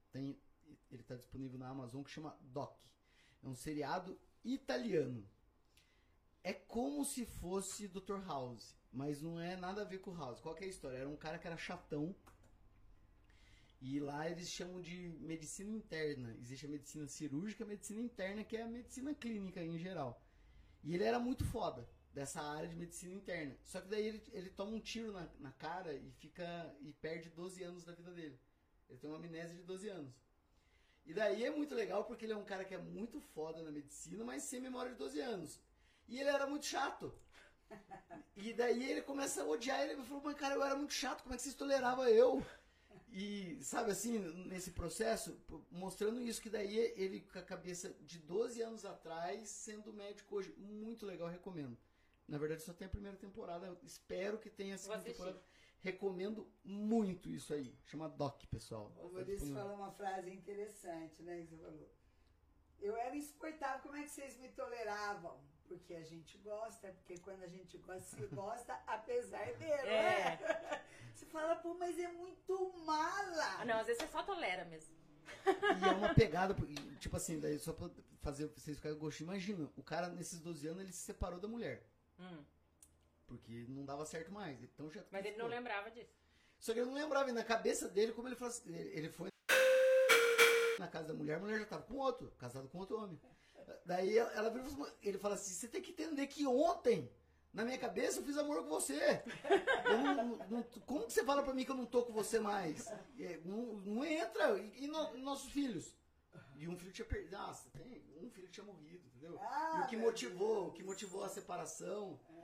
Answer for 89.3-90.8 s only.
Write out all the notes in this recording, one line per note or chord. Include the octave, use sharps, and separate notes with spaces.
C5
A#4
A#4